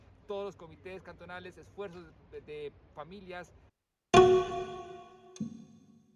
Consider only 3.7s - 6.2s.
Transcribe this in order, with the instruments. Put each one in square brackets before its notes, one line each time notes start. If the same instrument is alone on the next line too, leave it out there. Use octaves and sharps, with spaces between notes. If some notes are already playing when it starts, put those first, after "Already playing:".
[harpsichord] F4 F#4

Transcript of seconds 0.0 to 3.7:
todos los comités cantonales, esfuerzos de, familias